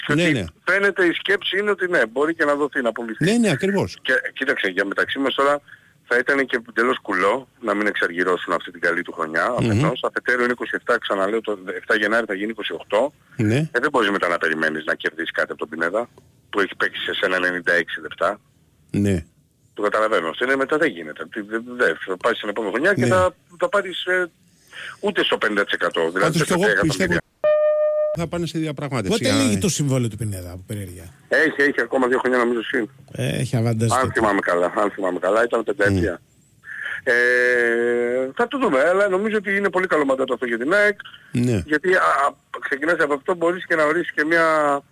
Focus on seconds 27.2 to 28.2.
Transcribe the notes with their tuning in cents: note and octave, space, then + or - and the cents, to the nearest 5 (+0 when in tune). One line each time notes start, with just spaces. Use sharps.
D#5 -45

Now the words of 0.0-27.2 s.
Και Ναι, ότι ναι. φαίνεται η σκέψη είναι ότι ναι, μπορεί και να δοθεί να απολυθεί. Ναι, ναι, ακριβώς. Και κοίταξε, για μεταξύ μας τώρα θα ήταν και τελώς κουλό να μην εξαργυρώσουν αυτή την καλή του χρονιά. Μμμ. Αφενός, αφετέρου είναι 27, ξαναλέω, το 7 Γενάρη θα γίνει 28. Ναι. Ε, δεν μπορείς μετά να περιμένεις να κερδίσεις κάτι από τον Πινέδα που έχει παίξει σε σένα 96 λεπτά. Ναι. Το καταλαβαίνω. Αυτό είναι μετά δεν γίνεται. Τι- Δεν δεν- θα πάει στην επόμενη χρονιά και Ναι. θα, θα πάρεις ε, ούτε στο 50%. Δηλαδή Πάντως σε και εγώ 10 πιστεύω εκατομμύρια.